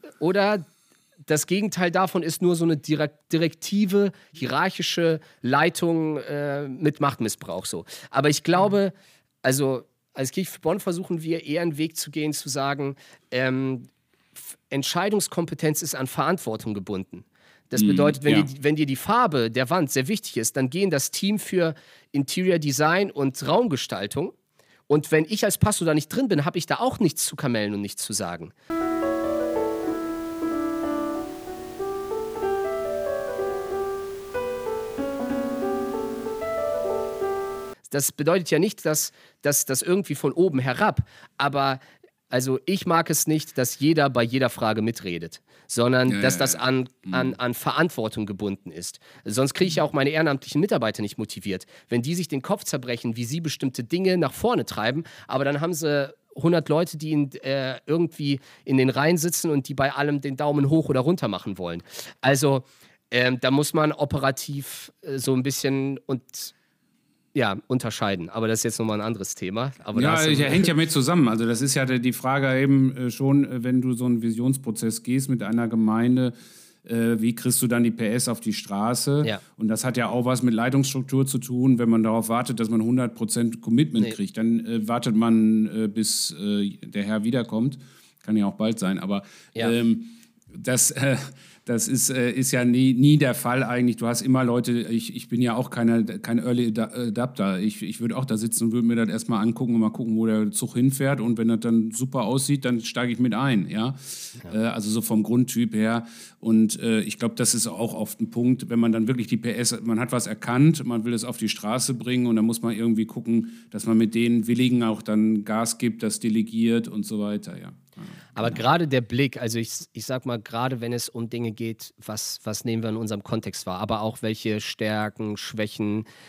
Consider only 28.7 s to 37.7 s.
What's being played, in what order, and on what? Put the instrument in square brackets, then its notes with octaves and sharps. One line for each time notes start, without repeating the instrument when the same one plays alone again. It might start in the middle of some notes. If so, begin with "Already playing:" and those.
Already playing: [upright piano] E4
F#4
C#5
D5
B4
A4
F#4
E4
E4
D4
D4
F#4
F#4
G4
A4
A4
G4
E5
D5
C#5
B4
G4
F#4
G4
B4
A4
C#4
B3
C#4
G4
A4
A4
E5
D5
B4
G4
A4
G4